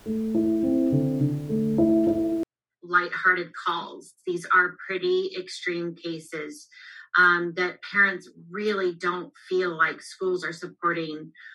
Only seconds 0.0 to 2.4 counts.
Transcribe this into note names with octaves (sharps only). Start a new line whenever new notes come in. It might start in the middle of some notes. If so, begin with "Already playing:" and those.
A3
E4
C4
D3
D3
A3
E4
E4